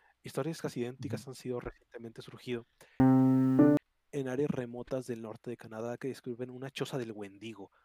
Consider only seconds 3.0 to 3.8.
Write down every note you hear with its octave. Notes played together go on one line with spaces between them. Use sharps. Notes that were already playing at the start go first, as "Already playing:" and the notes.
Already playing: C3 C4
D3 D4